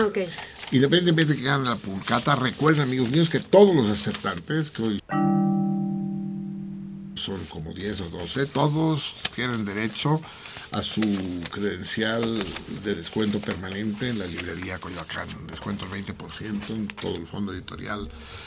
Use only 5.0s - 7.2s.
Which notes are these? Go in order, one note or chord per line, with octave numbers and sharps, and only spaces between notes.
D3 D#3 G3 D4 E4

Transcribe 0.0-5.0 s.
Ah, ok. independientemente de que gane la pulcata, recuerden, amigos míos, que todos los aceptantes, que hoy